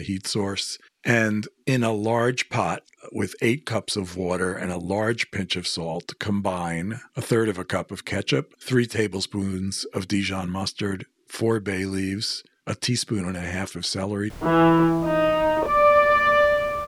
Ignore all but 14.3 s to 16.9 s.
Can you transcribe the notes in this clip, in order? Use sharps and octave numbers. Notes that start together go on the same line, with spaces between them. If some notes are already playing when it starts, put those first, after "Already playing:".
E3
D#4
D5